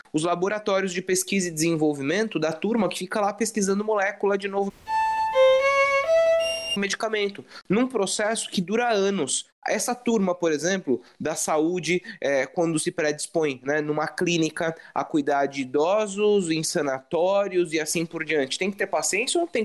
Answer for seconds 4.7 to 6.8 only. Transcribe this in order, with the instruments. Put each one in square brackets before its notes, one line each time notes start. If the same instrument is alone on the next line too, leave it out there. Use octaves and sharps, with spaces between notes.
[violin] A5
C5
C#5
E5
F7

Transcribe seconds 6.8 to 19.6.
medicamento, num processo que dura anos. Essa turma, por exemplo, da saúde, é, quando se predispõe né, numa clínica a cuidar de idosos, em sanatórios e assim por diante, tem que ter paciência ou não tem